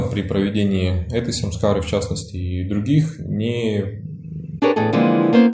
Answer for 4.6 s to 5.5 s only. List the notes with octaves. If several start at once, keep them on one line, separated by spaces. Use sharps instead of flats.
D4 G4 G#4 A#4 B4 C#5
E2 A2 G#4 A4
D3 E3 F3 G#3 A#3 C4
A#3 B3 C#4 C5